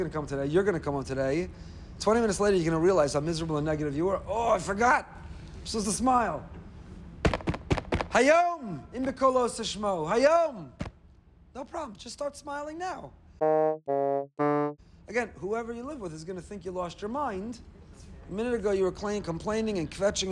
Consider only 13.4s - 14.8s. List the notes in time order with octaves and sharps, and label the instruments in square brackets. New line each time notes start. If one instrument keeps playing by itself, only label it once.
[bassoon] D#3
C#3
D3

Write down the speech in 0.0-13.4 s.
going to come today. You're going to come home today. Twenty minutes later, you're going to realize how miserable and negative you were. Oh, I forgot. I'm supposed to smile. Hayom Shmo. Hayom. No problem. Just start smiling now.